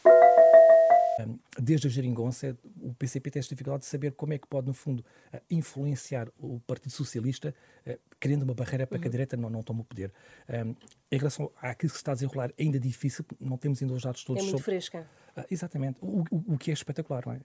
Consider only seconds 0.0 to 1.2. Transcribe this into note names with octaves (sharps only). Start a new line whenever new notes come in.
F#4 B4 E5
F5
E5
E5
E5
F5